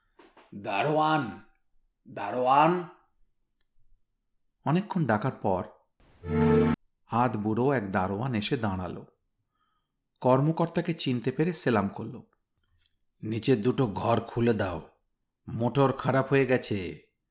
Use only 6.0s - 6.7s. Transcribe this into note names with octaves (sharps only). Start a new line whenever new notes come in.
F2 D#3 A#3 A4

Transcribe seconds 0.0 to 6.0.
দারোয়ান দারোয়ান? অনেকক্ষণ ডাকার পর